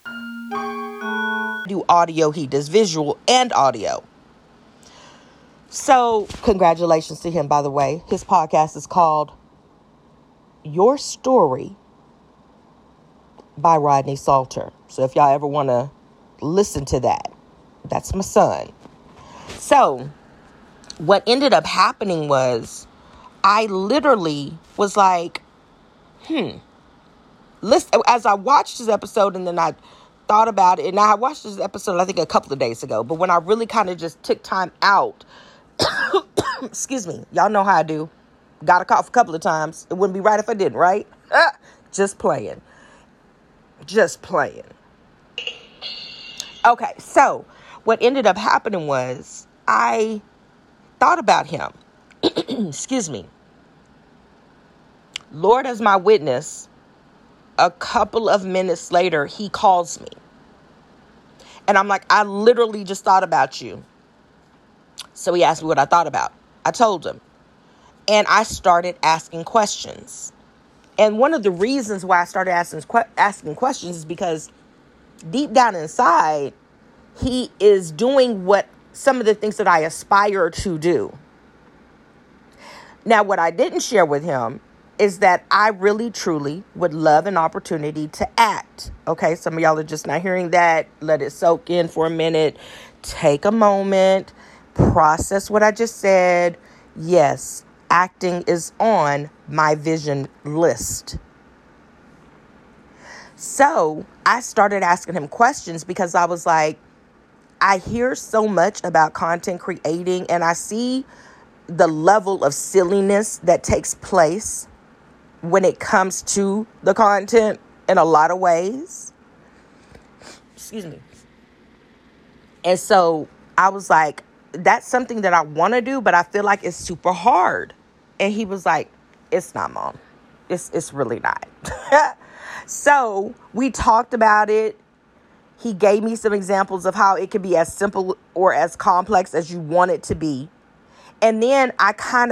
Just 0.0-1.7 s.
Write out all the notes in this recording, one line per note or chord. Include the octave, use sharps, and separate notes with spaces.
A#3 F6
G#4 G5 C#6
A3 G#4 A5 B5 F#6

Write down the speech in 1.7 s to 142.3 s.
do audio, he does visual and audio. So, congratulations to him, by the way. His podcast is called Your Story by Rodney Salter. So, if y'all ever want to listen to that, that's my son. So, what ended up happening was I literally was like, hmm. Listen, as I watched this episode and then I thought about it, and I watched this episode, I think, a couple of days ago, but when I really kind of just took time out, excuse me, y'all know how I do. Got a cough a couple of times. It wouldn't be right if I didn't, right? Ah, just playing. Just playing. Okay, so what ended up happening was I thought about him. Excuse me. Lord, as my witness, a couple of minutes later, he calls me. And I'm like, I literally just thought about you. So he asked me what I thought about. I told him. And I started asking questions. And one of the reasons why I started asking, asking questions is because deep down inside, he is doing what some of the things that I aspire to do. Now, what I didn't share with him is that I really truly would love an opportunity to act. Okay, some of y'all are just not hearing that. Let it soak in for a minute. Take a moment, process what I just said. Yes, acting is on my vision list. So I started asking him questions because I was like, I hear so much about content creating and I see the level of silliness that takes place when it comes to the content in a lot of ways. Excuse me. And so I was like, that's something that I want to do, but I feel like it's super hard. And he was like, it's not, mom. It's, it's really not. so we talked about it he gave me some examples of how it could be as simple or as complex as you want it to be. And then I kind